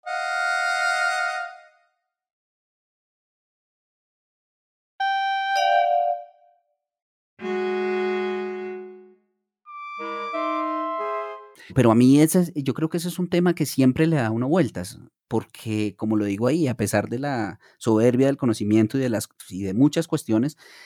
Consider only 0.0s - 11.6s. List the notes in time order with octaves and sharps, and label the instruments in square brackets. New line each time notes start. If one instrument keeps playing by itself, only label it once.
[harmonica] D#5 F5 F#5
[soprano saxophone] G5
[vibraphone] D5 F5 F#5
[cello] G#3 F#4
[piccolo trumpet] D6
[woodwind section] G3 G#3 E4 [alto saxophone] A#4
[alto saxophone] D#4 [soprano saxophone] E5 [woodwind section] C6
[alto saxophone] G#4 [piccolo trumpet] C5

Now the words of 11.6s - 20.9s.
Pero a mí ese, yo creo que ese es un tema que siempre le da uno vueltas porque, como lo digo ahí, a pesar de la soberbia del conocimiento y de, las, y de muchas cuestiones,